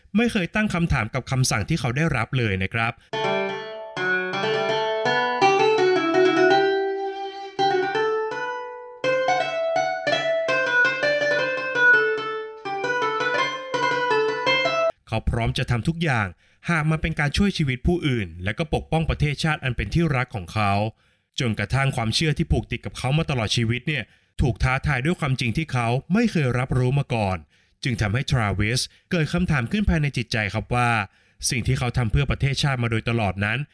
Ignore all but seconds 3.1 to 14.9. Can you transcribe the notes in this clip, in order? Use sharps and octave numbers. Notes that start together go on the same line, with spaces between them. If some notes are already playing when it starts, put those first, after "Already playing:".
A3
G3
A3
F#3
G3
A3
G3
A3
B3
G4
A4
F#4
E4
F#4
E4
F#4
G4
G4
F#4
G4
A4
B4
C5
F#5
E5
F#5
D5
E5
C5
B4
C5
D5
D5
B4
C5
C5
B4
A4
A4
G4
B4
A4
B4
D5
C5
B4
C5
B4
A4
B4
C5
E5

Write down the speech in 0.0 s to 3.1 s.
ไม่เคยตั้งคำถามกับคำสั่งที่เขาได้รับเลยนะครับ